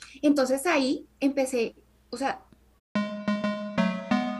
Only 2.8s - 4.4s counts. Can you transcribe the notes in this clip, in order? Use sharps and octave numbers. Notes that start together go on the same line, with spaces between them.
G#3
G#3
G#3
F#3 A3
G#3 B3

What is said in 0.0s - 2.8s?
Entonces ahí empecé, o sea,